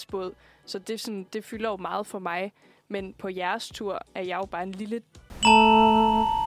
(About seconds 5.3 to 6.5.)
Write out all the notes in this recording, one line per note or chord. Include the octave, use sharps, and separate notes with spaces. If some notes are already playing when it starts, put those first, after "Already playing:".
A3 A5 A#5 F#7